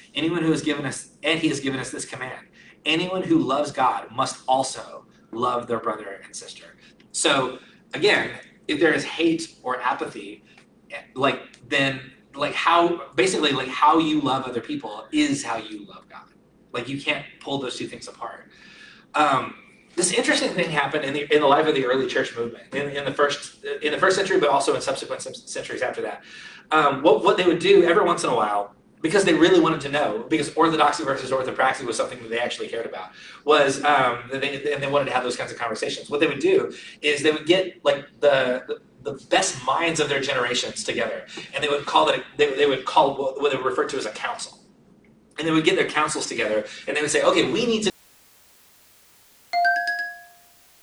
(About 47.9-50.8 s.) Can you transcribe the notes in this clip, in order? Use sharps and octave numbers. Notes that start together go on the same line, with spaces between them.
F5
G6
G#6
G#6
G#6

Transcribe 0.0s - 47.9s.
Anyone who has given us, and He has given us this command." Anyone who loves God must also love their brother and sister. So again, if there is hate or apathy, like then like how basically like how you love other people is how you love God. Like you can't pull those two things apart. Um, this interesting thing happened in the in the life of the early church movement in, in the first in the first century, but also in subsequent centuries after that. Um, what what they would do every once in a while because they really wanted to know, because orthodoxy versus orthopraxy was something that they actually cared about, was um, they, and they wanted to have those kinds of conversations. What they would do is they would get like the, the, best minds of their generations together, and they would call it, they, they would call what they would refer to as a council. And they would get their councils together, and they would say, okay, we need to